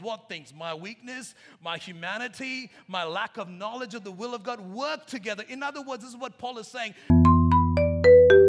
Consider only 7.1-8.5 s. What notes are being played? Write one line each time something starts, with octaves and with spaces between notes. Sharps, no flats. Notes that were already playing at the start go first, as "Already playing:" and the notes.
Already playing: F2 E3 B3
C6
B5
D5
B4
G4